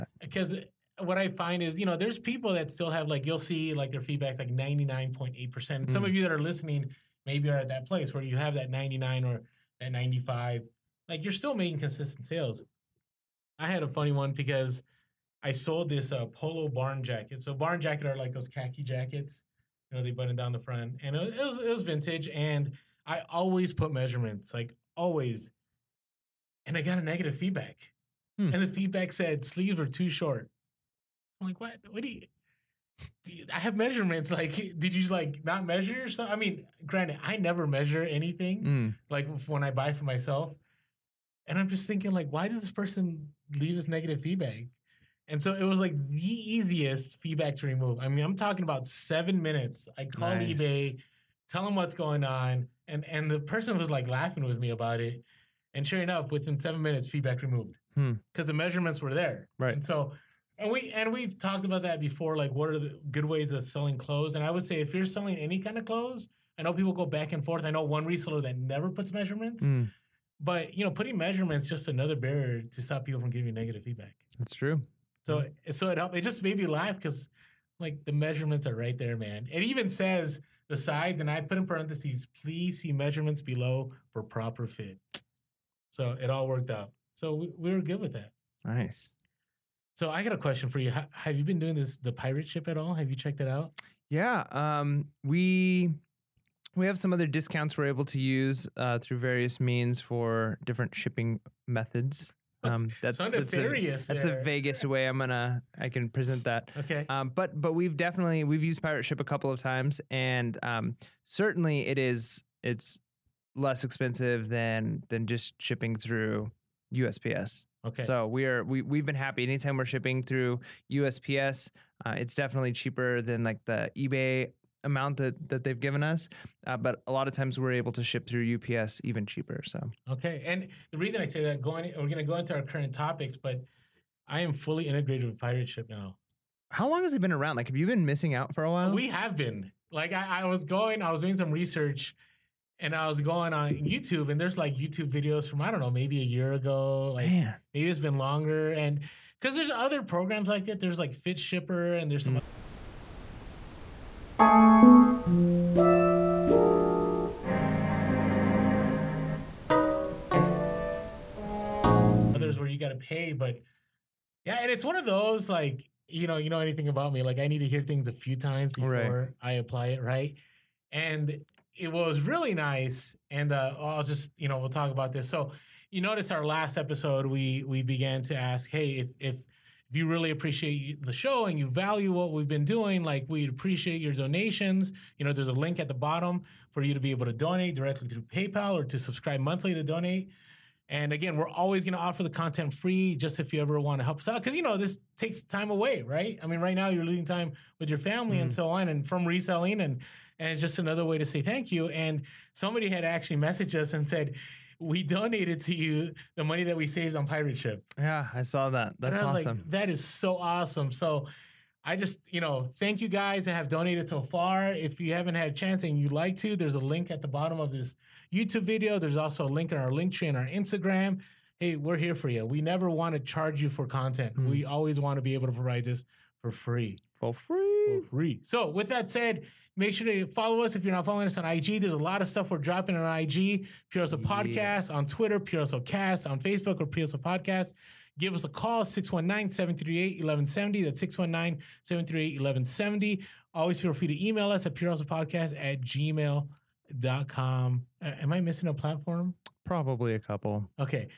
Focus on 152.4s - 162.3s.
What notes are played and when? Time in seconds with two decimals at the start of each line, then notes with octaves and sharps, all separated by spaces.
154.39 A3 G#4 C#6
154.83 B3
155.27 F3
155.76 F4 D5 E5
156.47 D4 F#4 G#4 A#4
157.45 G2 C3 D#3 F#3 G#3 C4
159.70 G3 D#4 B4 C#5 D#5
160.31 D3 F3 A3 F#4 B4 D5
161.36 F#2 C#3 G#3
161.84 A#1 G#2 D#4 F#4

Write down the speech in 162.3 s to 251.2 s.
others where you gotta pay. But yeah, and it's one of those like, you know, you know anything about me. Like I need to hear things a few times before Right. I apply it, right? And it was really nice. And uh, I'll just, you know, we'll talk about this. So you notice our last episode, we we began to ask, hey, if if if you really appreciate the show and you value what we've been doing, like we'd appreciate your donations. You know, there's a link at the bottom for you to be able to donate directly through PayPal or to subscribe monthly to donate. And again, we're always going to offer the content free just if you ever want to help us out. Because, you know, this takes time away, right? I mean, right now you're losing time with your family and mm. so on and from reselling. And, and it's just another way to say thank you. And somebody had actually messaged us and said, we donated to you the money that we saved on Pirate Ship. yeah, I saw that. That's And I was awesome. Like, that is so awesome. So I just, you know, thank you guys that have donated so far. If you haven't had a chance and you'd like to, there's a link at the bottom of this YouTube video. There's also a link in our link tree and our Instagram. Hey, we're here for you. We never want to charge you for content. Mm. We always want to be able to provide this for free. For free. For free. So with that said, make sure to follow us if you're not following us on IG. There's a lot of stuff we're dropping on IG. Pure Yeah. Podcast on Twitter, Pure Hustle Cast on Facebook or Pure Hustle Podcast. Give us a call, 619-738-1170. That's 619-738-1170. Always feel free to email us at purehustlepodcast at gmail.com. Am I missing a platform? Probably a couple, Okay.